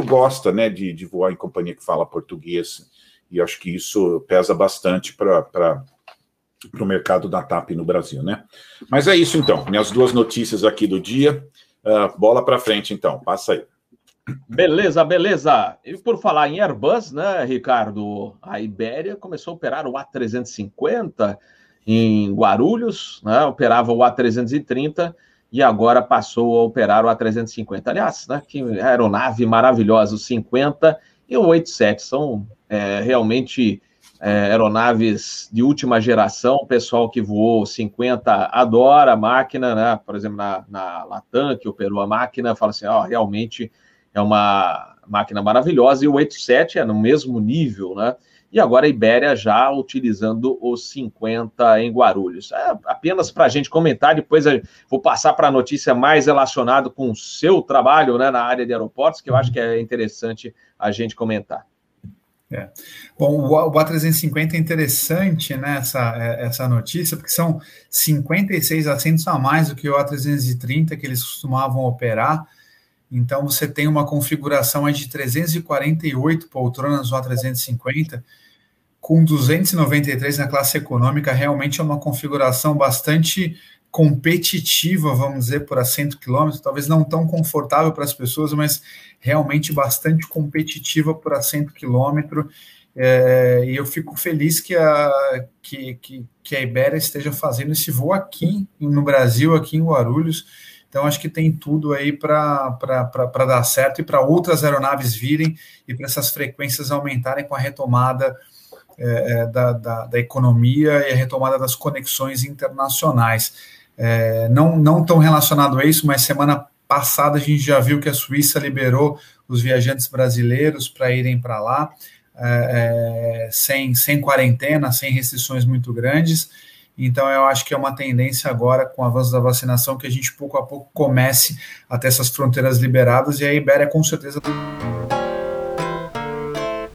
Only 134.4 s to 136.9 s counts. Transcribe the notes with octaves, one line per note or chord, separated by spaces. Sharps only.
G#2 D3 D#4
F2 A#2
D#2 F3 G3 C#5 G#5
E3 B4 C5
D3 A#3
A3 E4 C5